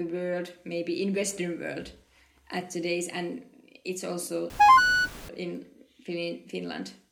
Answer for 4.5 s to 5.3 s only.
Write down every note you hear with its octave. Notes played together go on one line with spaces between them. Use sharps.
G#5
C6
F#6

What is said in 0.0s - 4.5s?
world, maybe in Western world at today's, and it's also